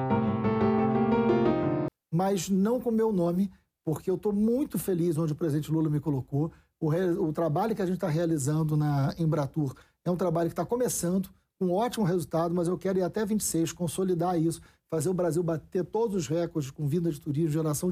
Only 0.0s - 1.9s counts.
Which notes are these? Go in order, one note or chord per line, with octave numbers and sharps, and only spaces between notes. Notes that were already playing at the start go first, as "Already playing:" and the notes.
Already playing: C3
A2 A#4
A2
A2 A4
A2 G4
C3 A4
A#3 G4
A#3 A#4
C3 F4
F3 D#4
D3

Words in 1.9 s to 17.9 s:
mas não com meu nome, porque eu estou muito feliz onde o presidente Lula me colocou. O, re... o trabalho que a gente está realizando na Embratur é um trabalho que está começando, com um ótimo resultado, mas eu quero ir até 26, consolidar isso, fazer o Brasil bater todos os recordes com vinda de turismo, geração